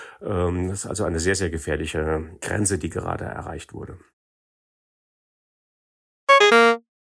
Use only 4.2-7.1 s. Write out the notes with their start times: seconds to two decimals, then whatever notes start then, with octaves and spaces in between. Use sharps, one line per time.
6.29 C#5
6.40 G#4
6.52 A#3